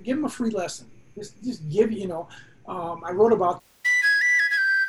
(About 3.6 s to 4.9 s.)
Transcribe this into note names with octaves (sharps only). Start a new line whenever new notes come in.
B6
G#6
B6
G#6
G#6
G6